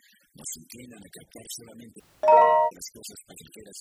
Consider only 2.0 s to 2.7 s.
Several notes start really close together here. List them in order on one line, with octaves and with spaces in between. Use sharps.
D#5 A#5 A#4 F5 C6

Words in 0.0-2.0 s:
nos inclinan a captar solamente